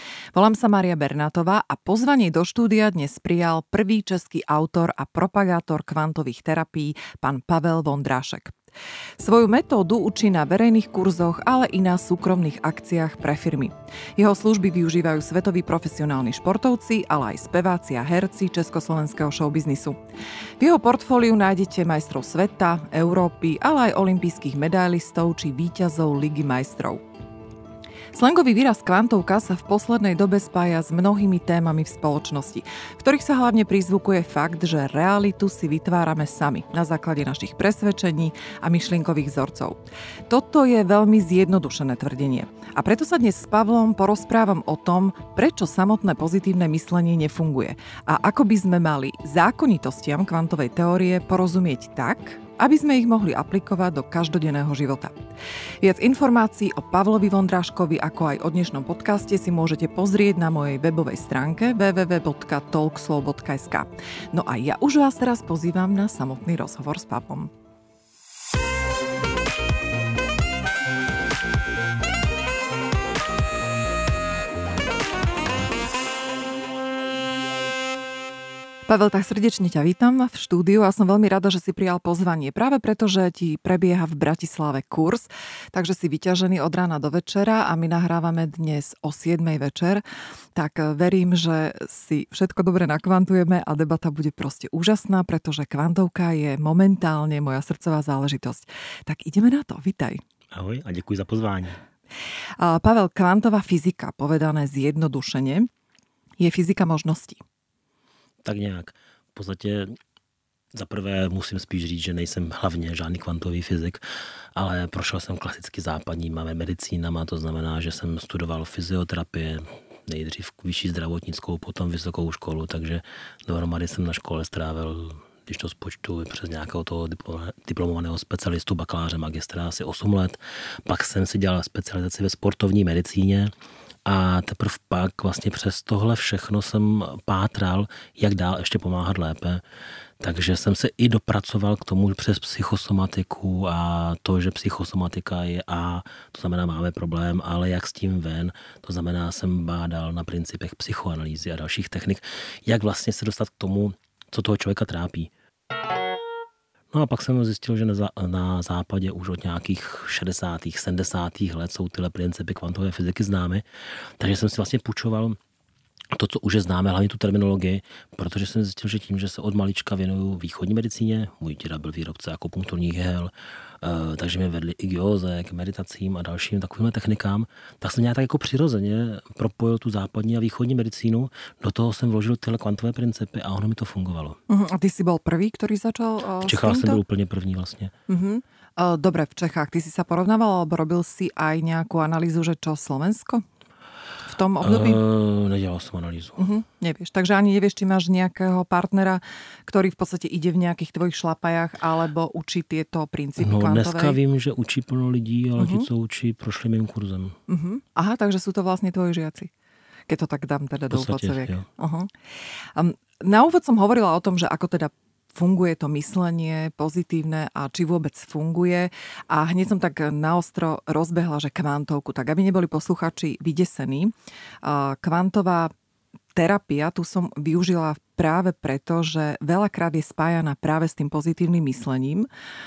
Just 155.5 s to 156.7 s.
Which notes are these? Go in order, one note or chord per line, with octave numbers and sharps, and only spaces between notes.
A3 A#4
A4
F#3
A#4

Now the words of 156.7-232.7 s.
No a pak jsem zjistil, že na, západě už od nějakých 60. 70. let jsou tyhle principy kvantové fyziky známy, takže jsem si vlastně půjčoval to, co už je známe, hlavně tu terminologii, protože jsem zjistil, že tím, že se od malička věnuju východní medicíně, můj děda byl výrobce akupunkturních hel, takže mě vedli i gyoze, k meditacím a dalším takovým technikám, tak jsem nějak tak jako přirozeně propojil tu západní a východní medicínu, do toho jsem vložil tyhle kvantové principy a ono mi to fungovalo. Uh-huh. A ty jsi byl první, který začal uh, V Čechách jsem byl úplně první vlastně. Uh-huh. Uh, dobre, v Čechách. Ty si sa porovnával, alebo robil si aj nejakú analýzu, že čo Slovensko? Tom období? Uh, nedělal jsem analýzu. Uh-huh, nevieš. Takže ani nevieš, či máš nejakého partnera, ktorý v podstate ide v nejakých tvojich šlapajách, alebo učí tieto princípy no, dneska vím, že učí plno lidí, ale uh-huh. ti, co učí, prošli mým kurzem. Uh-huh. Aha, takže sú to vlastne tvoji žiaci. Keď to tak dám teda do úvodcoviek. Uh-huh. Um, na úvod som hovorila o tom, že ako teda funguje to myslenie pozitívne a či vôbec funguje. A hneď som tak naostro rozbehla, že kvantovku, tak aby neboli posluchači vydesení. Kvantová terapia tu som využila práve preto, že veľakrát je spájana práve s tým pozitívnym myslením.